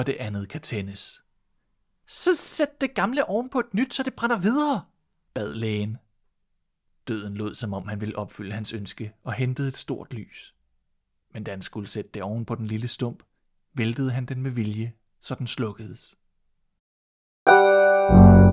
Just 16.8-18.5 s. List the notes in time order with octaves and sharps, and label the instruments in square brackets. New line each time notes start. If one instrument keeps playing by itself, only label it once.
[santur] G3 F#5 G5
[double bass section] F#1